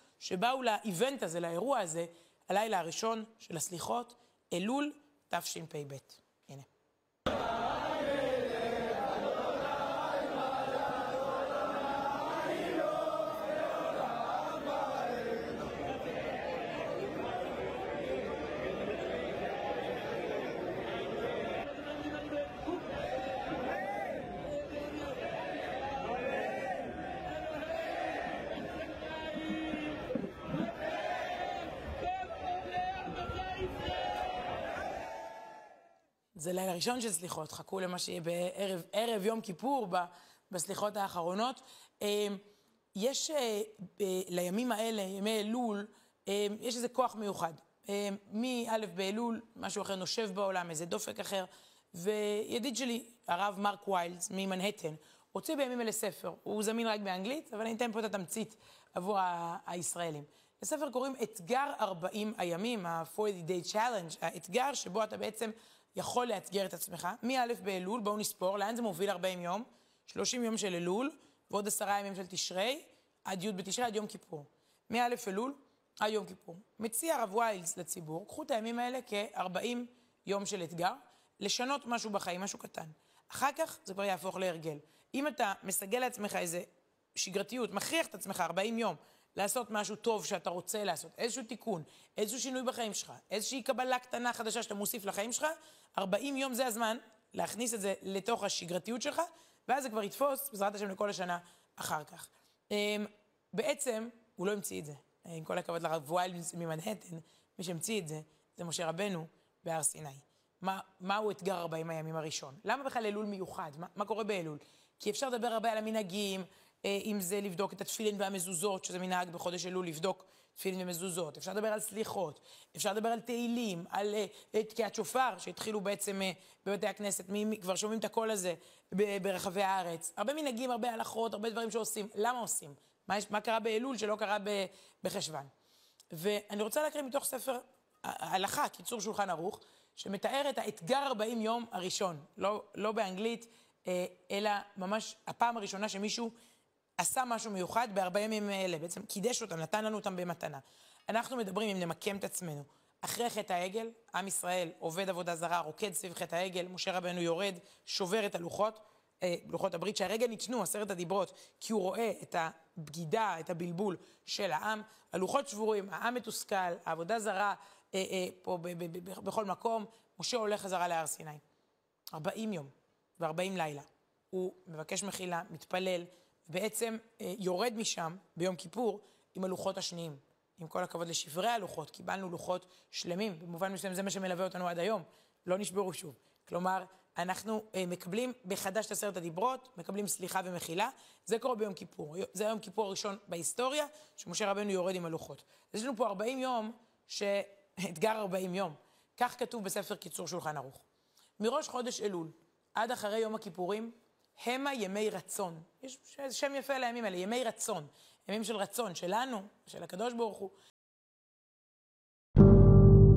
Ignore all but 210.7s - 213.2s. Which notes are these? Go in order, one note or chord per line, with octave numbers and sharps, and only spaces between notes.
G1 A2 G3